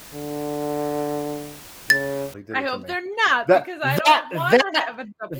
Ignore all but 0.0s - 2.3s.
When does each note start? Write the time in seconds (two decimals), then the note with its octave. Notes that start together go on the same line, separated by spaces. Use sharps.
0.14 D3
1.90 C#3 A6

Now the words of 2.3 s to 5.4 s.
He did. I hope they're not That- because I that- don't want to that- have a double